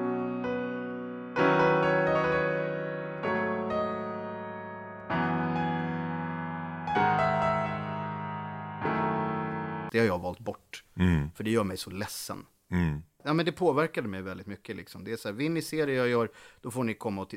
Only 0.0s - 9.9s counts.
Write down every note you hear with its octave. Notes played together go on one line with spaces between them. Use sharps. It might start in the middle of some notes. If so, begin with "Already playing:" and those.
Already playing: B2 F#3 C#4
B4
D#3 F#3 C#4 E4 B4
B4
C#5
D#5
C#5
B4
C#5
G#2 F#3 A3 C#5
D#5
F#2 E3 B3
G#5
G#5
G#2 D#3 G#3 F#5
E5
E5
E5
F#2 D#3 A3 E4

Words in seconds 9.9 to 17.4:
Det har jag valt bort. För det gör mig så ledsen. Ja, men det påverkade mig väldigt mycket. Liksom. Det är så här, vill ni se det jag gör, då får ni komma och